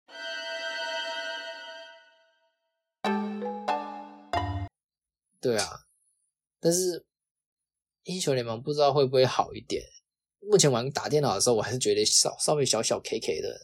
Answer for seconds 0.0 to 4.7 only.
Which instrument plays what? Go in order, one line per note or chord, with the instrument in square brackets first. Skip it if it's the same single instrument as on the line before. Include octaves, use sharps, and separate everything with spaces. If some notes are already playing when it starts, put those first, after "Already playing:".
[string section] E5 A#5 F#6 G6
[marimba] G#3 [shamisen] G4 A4 G5
[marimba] B4 G#5
[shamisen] D4 G#5 A5 [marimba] F#5
[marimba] E2 G2 A#6 [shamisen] F5 B5